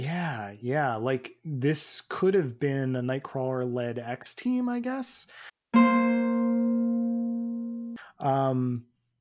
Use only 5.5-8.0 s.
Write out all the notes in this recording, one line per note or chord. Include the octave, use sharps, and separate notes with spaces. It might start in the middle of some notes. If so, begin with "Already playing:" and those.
A#3 C5